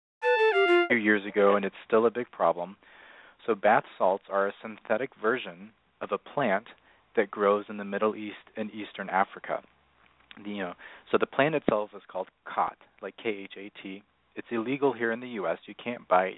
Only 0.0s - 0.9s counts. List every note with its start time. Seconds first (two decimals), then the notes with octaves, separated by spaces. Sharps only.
0.23 B4 A5
0.38 A4
0.52 G4 F5
0.67 F4